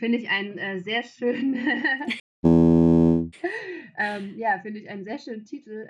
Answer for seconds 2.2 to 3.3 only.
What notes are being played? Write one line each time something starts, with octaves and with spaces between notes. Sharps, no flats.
E2